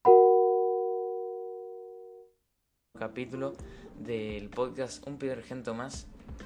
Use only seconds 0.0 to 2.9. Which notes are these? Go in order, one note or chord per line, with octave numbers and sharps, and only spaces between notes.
F#4 A#4 F#5 B5